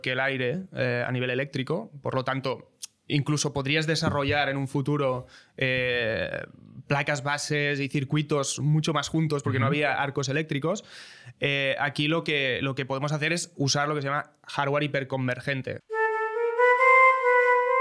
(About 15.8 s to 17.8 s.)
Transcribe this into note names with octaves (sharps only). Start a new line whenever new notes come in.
A4
A4
A#4
B4
C5
B4
C5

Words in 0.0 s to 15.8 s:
que el aire eh, a nivel eléctrico, por lo tanto, incluso podrías desarrollar en un futuro eh, placas bases y circuitos mucho más juntos porque no había arcos eléctricos. Eh, aquí lo que, lo que podemos hacer es usar lo que se llama hardware hiperconvergente.